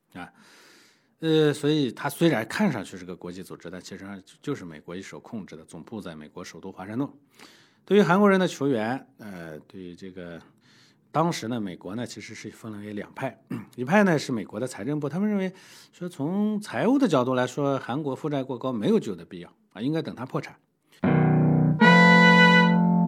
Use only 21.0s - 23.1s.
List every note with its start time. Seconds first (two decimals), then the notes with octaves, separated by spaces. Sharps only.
21.04 F#2 B2 D#3
21.81 F3 A3 B4